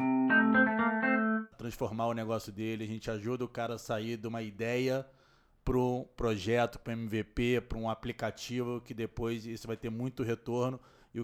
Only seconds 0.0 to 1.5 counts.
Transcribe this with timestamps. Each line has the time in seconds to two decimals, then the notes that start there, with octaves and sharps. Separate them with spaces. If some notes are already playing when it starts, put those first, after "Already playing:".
Already playing: C3
0.30 A3 D#4
0.54 C4
0.67 A3
0.79 A#3
1.02 A3 C4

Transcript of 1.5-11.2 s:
transformar o negócio dele. A gente ajuda o cara a sair de uma ideia para um projeto, para um MVP, para um aplicativo, que depois isso vai ter muito retorno. E o